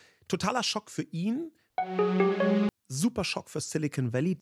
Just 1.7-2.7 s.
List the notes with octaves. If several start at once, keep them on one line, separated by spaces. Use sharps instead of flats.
F#3 F#5
G#4
G#3 G4
C#5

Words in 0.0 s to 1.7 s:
Totaler Schock für ihn,